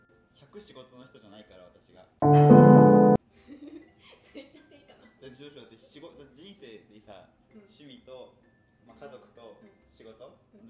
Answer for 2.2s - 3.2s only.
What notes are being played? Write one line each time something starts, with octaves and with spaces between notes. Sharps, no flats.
D3
F3 G#3 B3
D3